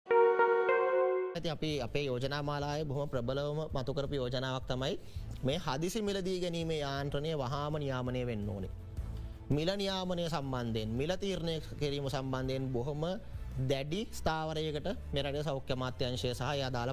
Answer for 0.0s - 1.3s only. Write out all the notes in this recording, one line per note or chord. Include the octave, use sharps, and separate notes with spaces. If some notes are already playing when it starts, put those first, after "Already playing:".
F#4 A#4
A#4
C5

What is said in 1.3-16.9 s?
ඇති අපි අපේ යෝජනාමාලාය බොහම ප්‍රබලවම මතුකරප යෝජනාවක් තමයි මේ හදිසි මිලදී ගැනීමේ යාන්ත්‍රණය වහාම නියාමනය වෙන්න ඕනේ. මිල නියාමනය සම්බන්ධයෙන් මිල තීරණය කිරීම සම්බන්ධයෙන් බොහොම දැඩි ස්ථාවරයකට මෙරට සෞඛ්‍ය මාත්‍යංශය සහ අදාළ